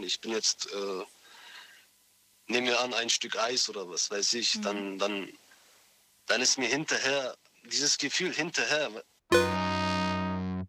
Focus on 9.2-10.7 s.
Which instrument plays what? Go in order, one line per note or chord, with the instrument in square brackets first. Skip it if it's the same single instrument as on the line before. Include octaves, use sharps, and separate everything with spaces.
[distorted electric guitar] F#2 [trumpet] D#4 [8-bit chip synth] F4 B4